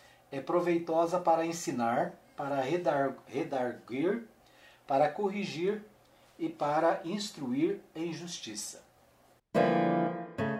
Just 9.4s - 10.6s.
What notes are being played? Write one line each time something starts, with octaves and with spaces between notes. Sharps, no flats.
D3 E3 F3 G3 A#3 E4
C#3 A3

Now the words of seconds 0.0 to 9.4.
é proveitosa para ensinar, para redarguir, para corrigir e para instruir em justiça.